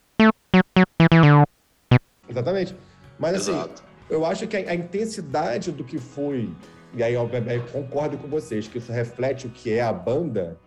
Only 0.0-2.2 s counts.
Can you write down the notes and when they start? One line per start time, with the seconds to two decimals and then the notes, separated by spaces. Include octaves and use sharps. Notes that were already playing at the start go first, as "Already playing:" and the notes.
0.20 A3
0.54 F#3
0.76 F#3
1.00 E3
1.12 E3
1.23 D3
1.91 B2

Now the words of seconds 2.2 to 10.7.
Exatamente. Mas assim, Exato. eu acho que a, a, intensidade do que foi, e aí eu, eu concordo com vocês, que isso reflete o que é a banda,